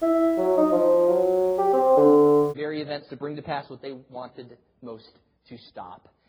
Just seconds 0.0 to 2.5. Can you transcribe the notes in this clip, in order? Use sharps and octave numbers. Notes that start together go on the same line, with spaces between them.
E4
F#3
D#4
F3
F#3
G4
C4
D3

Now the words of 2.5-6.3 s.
very events to bring to pass what they wanted most to stop.